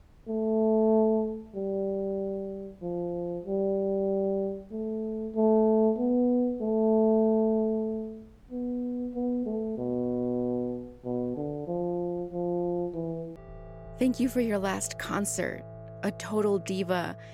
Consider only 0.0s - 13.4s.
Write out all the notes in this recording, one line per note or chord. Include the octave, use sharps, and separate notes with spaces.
A3
G3
F3
G3
A3
A3
B3
A3
B3
B3
A3
B2
B2
D3
F3
F3
E3